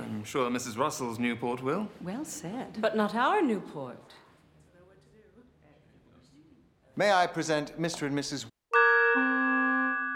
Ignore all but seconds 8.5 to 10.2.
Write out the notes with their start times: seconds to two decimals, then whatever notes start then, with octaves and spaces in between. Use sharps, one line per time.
8.74 A#4 D6 F#6 G#6
9.16 C4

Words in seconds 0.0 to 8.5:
I'm sure Mrs. Russell's Newport will. Well said. But not our Newport. May I present Mr. and Mrs.